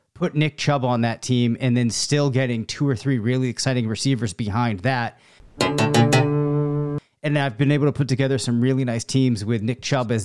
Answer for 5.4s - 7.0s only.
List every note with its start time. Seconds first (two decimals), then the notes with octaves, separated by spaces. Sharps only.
5.61 F#2 D3
5.78 A2
5.94 A#2
6.13 C3